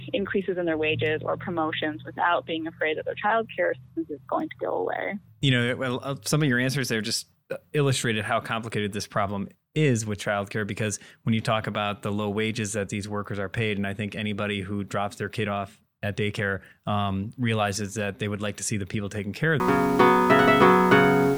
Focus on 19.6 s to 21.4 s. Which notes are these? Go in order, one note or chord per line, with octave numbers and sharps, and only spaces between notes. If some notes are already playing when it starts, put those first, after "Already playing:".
Already playing: F#3 B3
C#3
F#3 B3
C#3 E5
F#5
E5
F#3 B3
C#3 F#5